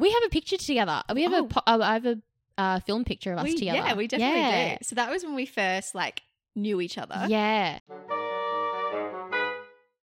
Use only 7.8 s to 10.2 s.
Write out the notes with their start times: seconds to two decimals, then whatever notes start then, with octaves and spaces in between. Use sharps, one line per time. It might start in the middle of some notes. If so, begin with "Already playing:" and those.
7.89 D3 F#3
8.09 G#2 A#4 D5
8.30 F#3
8.50 G#2
8.71 F#3
8.90 G#2
9.11 F#3
9.31 G#2 G#4 B4